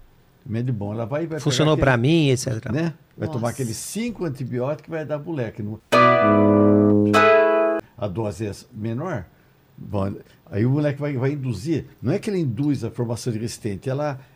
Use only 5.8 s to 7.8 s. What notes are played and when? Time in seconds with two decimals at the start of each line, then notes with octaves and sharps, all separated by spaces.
5.92 B2 B3 E4 B4 D5
6.22 G#2
7.14 A3 E4 G#4 B4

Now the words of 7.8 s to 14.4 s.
A dose é menor. Bom, aí o moleque vai, vai induzir. Não é que ele induz a formação de resistente, ela